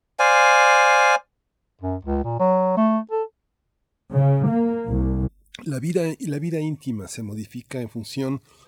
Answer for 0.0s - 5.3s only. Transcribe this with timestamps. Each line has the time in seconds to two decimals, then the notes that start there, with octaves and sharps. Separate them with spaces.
0.19 C5 D5 F5 G#5
1.81 F#2
2.05 C#2
2.24 A#2
2.40 F#3
2.77 A3
3.11 A4
4.12 C#3
4.48 A#3
4.89 C2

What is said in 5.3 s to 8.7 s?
la vida, la vida íntima se modifica en función